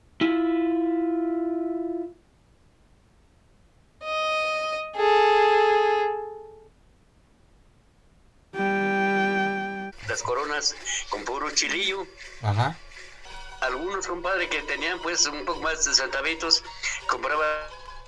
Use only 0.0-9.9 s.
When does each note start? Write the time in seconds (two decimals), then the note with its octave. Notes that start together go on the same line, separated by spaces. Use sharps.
0.21 E4 F4
4.03 D#5
4.96 G#4 A4
8.55 G3 G5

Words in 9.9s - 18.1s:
las coronas con puro chilillo. Ajá. Algunos compadres que tenían pues un poco más de centavitos compraban